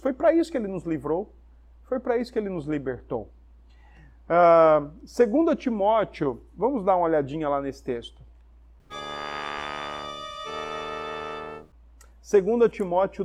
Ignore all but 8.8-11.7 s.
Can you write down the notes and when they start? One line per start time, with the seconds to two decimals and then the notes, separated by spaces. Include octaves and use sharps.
8.91 D2 G#4 D5 D6
9.62 D#5
10.46 D#2 A4